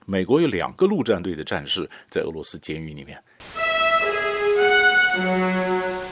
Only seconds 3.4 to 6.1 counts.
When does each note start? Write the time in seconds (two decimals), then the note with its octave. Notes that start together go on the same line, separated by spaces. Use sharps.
3.56 E5
4.04 G#4
4.58 F#5
5.16 F#3